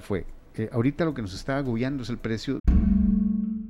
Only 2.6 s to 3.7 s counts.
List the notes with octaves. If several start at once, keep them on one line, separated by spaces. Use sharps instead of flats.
G3 A3